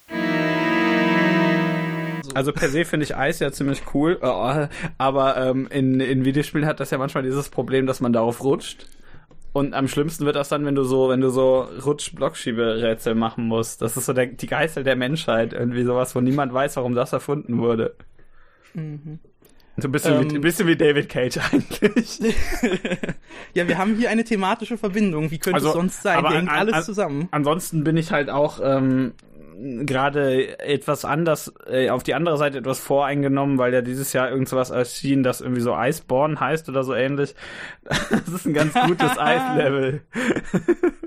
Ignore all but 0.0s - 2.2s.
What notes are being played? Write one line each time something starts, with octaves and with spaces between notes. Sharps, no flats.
E3 F#3 A#3 D#4 E4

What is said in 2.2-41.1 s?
so. Also per se finde ich Eis ja ziemlich cool, äh, aber ähm, in, in Videospielen hat das ja manchmal dieses Problem, dass man darauf rutscht. Und am schlimmsten wird das dann, wenn du so, wenn du so Rutsch-Blockschieberätsel machen musst. Das ist so der, die Geißel der Menschheit, irgendwie sowas, wo niemand weiß, warum das erfunden wurde. Mhm. So ein bisschen, ähm, wie, ein bisschen wie David Cage eigentlich. ja, wir haben hier eine thematische Verbindung. Wie könnte also, es sonst sein? Aber hängt an, alles an, zusammen. Ansonsten bin ich halt auch ähm, gerade etwas anders, äh, auf die andere Seite etwas voreingenommen, weil ja dieses Jahr irgendwas erschien, das irgendwie so Iceborne heißt oder so ähnlich. Das ist ein ganz gutes Eislevel.